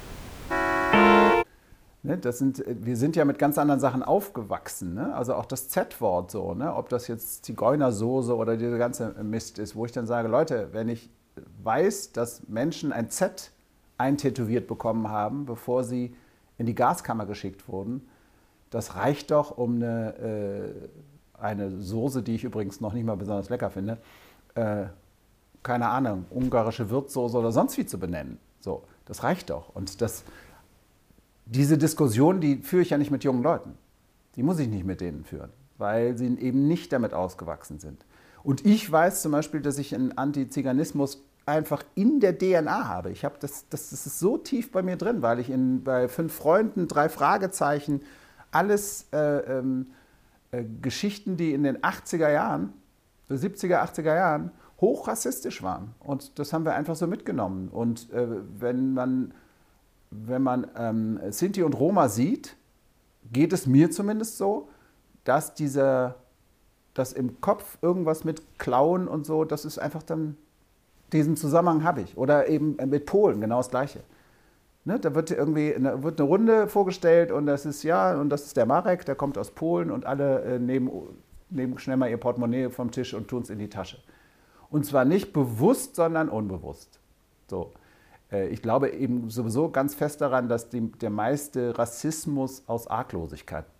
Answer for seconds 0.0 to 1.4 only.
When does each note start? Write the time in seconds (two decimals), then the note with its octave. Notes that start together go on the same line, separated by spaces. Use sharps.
0.50 C#4 E4 F#4
0.93 G#3 F4 A4 A#4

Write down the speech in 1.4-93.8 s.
Ne, das sind, wir sind ja mit ganz anderen Sachen aufgewachsen. Ne? Also auch das Z-Wort so, ne? ob das jetzt Zigeunersoße oder dieser ganze Mist ist, wo ich dann sage, Leute, wenn ich weiß, dass Menschen ein Z eintätowiert bekommen haben, bevor sie in die Gaskammer geschickt wurden, das reicht doch, um eine, äh, eine Soße, die ich übrigens noch nicht mal besonders lecker finde, äh, keine Ahnung, ungarische Würzsoße oder sonst wie zu benennen. So, das reicht doch. Und das, diese Diskussion, die führe ich ja nicht mit jungen Leuten. Die muss ich nicht mit denen führen, weil sie eben nicht damit ausgewachsen sind. Und ich weiß zum Beispiel, dass ich einen Antiziganismus einfach in der DNA habe. Ich habe das, das, das ist so tief bei mir drin, weil ich in, bei fünf Freunden drei Fragezeichen alles äh, ähm, äh, Geschichten, die in den 80er Jahren, 70er, 80er Jahren hoch rassistisch waren. Und das haben wir einfach so mitgenommen. Und äh, wenn man, wenn man ähm, Sinti und Roma sieht, geht es mir zumindest so, dass dieser, dass im Kopf irgendwas mit Klauen und so, das ist einfach dann, diesen Zusammenhang habe ich. Oder eben mit Polen, genau das Gleiche. Ne, da wird irgendwie eine, wird eine Runde vorgestellt und das ist ja, und das ist der Marek, der kommt aus Polen und alle äh, nehmen, nehmen schnell mal ihr Portemonnaie vom Tisch und tun es in die Tasche. Und zwar nicht bewusst, sondern unbewusst. So. Äh, ich glaube eben sowieso ganz fest daran, dass die, der meiste Rassismus aus Arglosigkeit